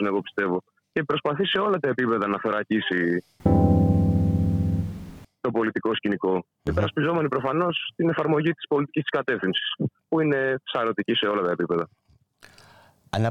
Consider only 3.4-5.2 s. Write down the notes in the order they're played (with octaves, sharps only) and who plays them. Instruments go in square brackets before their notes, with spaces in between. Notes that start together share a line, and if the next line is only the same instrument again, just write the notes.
[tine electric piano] E2 G2 E3 F#3 G#3 C4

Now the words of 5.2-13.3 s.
το πολιτικό σκηνικό. Και περασπιζόμενοι προφανώς την εφαρμογή της πολιτικής κατεύθυνσης, που είναι σαρωτική σε όλα τα επίπεδα. Αλλά